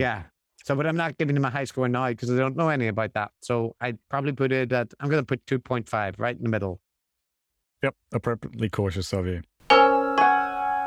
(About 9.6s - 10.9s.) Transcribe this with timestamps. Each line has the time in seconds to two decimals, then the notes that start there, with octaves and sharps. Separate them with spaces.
9.70 C#4 A#4 C5 G#5 E6
10.18 F#5 G#5 C#6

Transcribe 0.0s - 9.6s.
yeah. So, but I'm not giving him a high score now because I don't know any about that. So I'd probably put it at, I'm going to put 2.5 right in the middle. Yep. Appropriately cautious of you.